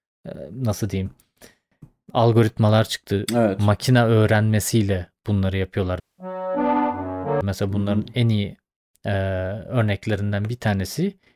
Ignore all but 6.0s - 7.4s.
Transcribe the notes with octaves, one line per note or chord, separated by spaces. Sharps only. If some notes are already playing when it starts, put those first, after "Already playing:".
F#3
B3 D4
F#2
D3 F#3 A#3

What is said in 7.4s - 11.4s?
Mesela bunların en iyi e, örneklerinden bir tanesi